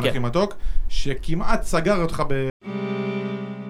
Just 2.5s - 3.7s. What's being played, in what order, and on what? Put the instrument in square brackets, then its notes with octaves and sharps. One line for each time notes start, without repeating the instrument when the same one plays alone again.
[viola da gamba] C3 G3 G#3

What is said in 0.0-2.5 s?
כן. הכי מתוק, שכמעט סגר אותך ב-